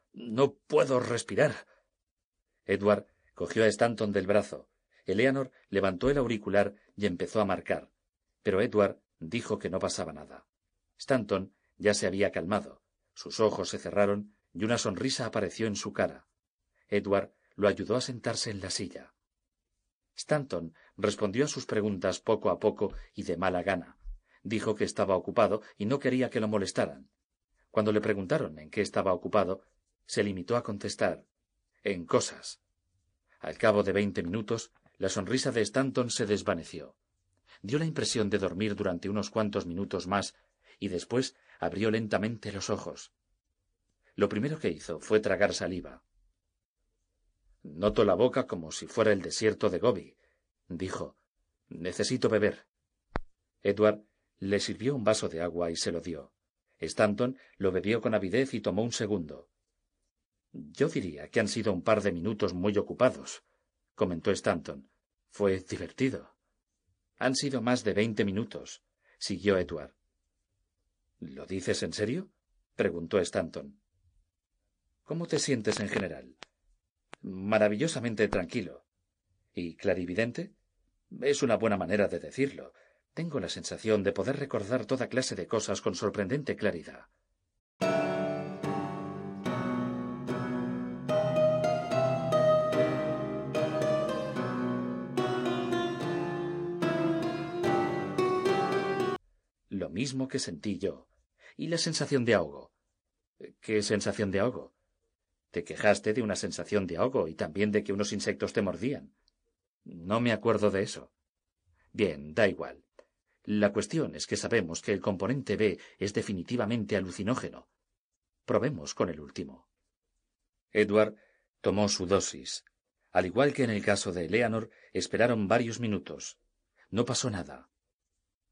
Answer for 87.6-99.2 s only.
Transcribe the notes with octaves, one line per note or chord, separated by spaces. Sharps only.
G2 D3 F#3 E5
G2 D3 F#3
C#2 B2 F#3
C#2 B2 F#3
E2 C3 D#5
D#5
F5
E2 C3 E5
D#5
C#2 C3 D#3 D#5
C#2 C3 D#3 D#5
D5
C5
C#2 B2 F#3
C#2 B2 F#3 F#4
F4
F4
D2 D3 F3
D2 D3 F3 E4
F4
G2 D3 F#3 G4
F#4
G2 D3 F#3 G4
G4
F#4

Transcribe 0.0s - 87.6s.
No puedo respirar. Edward cogió a Stanton del brazo. Eleanor levantó el auricular y empezó a marcar. Pero Edward dijo que no pasaba nada. Stanton ya se había calmado. Sus ojos se cerraron y una sonrisa apareció en su cara. Edward lo ayudó a sentarse en la silla. Stanton respondió a sus preguntas poco a poco y de mala gana. Dijo que estaba ocupado y no quería que lo molestaran. Cuando le preguntaron en qué estaba ocupado, se limitó a contestar en cosas. Al cabo de veinte minutos, la sonrisa de Stanton se desvaneció. Dio la impresión de dormir durante unos cuantos minutos más y después abrió lentamente los ojos. Lo primero que hizo fue tragar saliva. Noto la boca como si fuera el desierto de Gobi, dijo. Necesito beber. Edward le sirvió un vaso de agua y se lo dio. Stanton lo bebió con avidez y tomó un segundo. Yo diría que han sido un par de minutos muy ocupados, comentó Stanton. Fue divertido. Han sido más de veinte minutos, siguió Edward. ¿Lo dices en serio? preguntó Stanton. ¿Cómo te sientes en general? Maravillosamente tranquilo. ¿Y clarividente? Es una buena manera de decirlo. Tengo la sensación de poder recordar toda clase de cosas con sorprendente claridad.